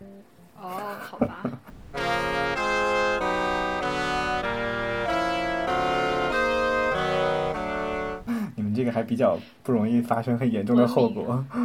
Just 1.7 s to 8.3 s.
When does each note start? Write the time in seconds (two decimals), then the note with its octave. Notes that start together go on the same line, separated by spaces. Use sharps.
1.94 C#3 F3 A#3
2.55 G#3 C4 F4 G#4 C5
3.18 F#3 B3 D#4 G4
3.80 D3 F#3 B3
4.43 A#2 G3 A#3
5.05 F3 A#3 C#4 E4
5.67 D3 F#3 A3 C4 F4
6.29 A#3 D#4 G#4 C5 D#5
6.90 D#3 F#3 B3
7.53 F#3 A3 D4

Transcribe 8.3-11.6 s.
你们这个还比较不容易发生很严重的后果。